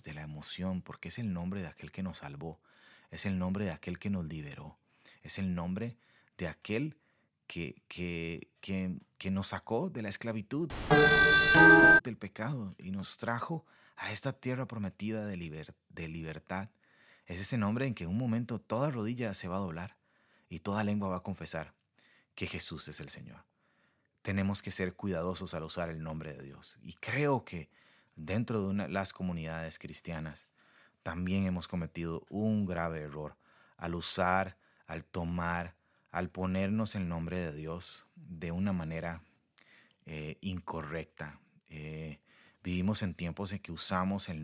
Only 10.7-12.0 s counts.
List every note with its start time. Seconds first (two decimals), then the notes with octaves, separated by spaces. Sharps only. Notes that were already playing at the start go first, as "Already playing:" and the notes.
10.91 D3 G4
11.55 E3 D#4 G#4 G6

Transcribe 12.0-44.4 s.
del pecado y nos trajo a esta tierra prometida de, libertad. Es ese nombre en que un momento toda rodilla se va a doblar y toda lengua va a confesar que Jesús es el Señor tenemos que ser cuidadosos al usar el nombre de Dios. Y creo que dentro de las comunidades cristianas también hemos cometido un grave error al usar, al tomar, al ponernos el nombre de Dios de una manera eh, incorrecta. Eh, vivimos en tiempos en que usamos el